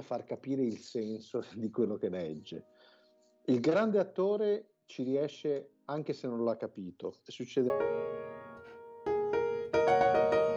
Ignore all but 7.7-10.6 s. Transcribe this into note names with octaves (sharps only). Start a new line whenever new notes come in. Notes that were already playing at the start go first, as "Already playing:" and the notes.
Already playing: G#4 C#5 D#5 C#6
A#4
G#4
A#4
A#4 D#5
C#5 F#5
C#5 F#5
A#4 D#5
A#4 D#5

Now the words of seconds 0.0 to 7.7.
far capire il senso di quello che legge. Il grande attore ci riesce anche se non l'ha capito. Succede